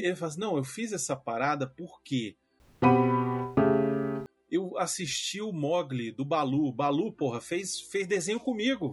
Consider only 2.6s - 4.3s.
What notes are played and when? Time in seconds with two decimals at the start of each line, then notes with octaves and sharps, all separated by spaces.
2.82 B2 C4 G4 F#5 B5 D#7
3.57 C#3 A3 G4